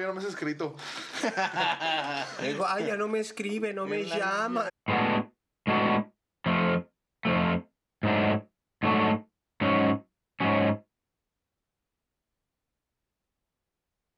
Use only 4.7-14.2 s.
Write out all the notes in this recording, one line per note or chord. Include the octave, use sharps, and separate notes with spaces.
A2 G#3 B3 D4 F#4
A2 G#3 B3 D4 F#4
F2 F3 A3
F2 F3 A3
G#2 F#3 A3 D4
G#2 F#3 A3 D4
G#2 F#3 C#4
G#2 F#3 C#4